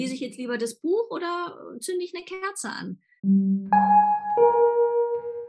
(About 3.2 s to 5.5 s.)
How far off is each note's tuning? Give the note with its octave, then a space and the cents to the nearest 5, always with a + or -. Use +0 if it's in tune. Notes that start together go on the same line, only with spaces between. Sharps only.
G3 -15
G#5 +10
A#4 +25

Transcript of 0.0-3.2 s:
Lese ich jetzt lieber das Buch oder zünde ich eine Kerze an?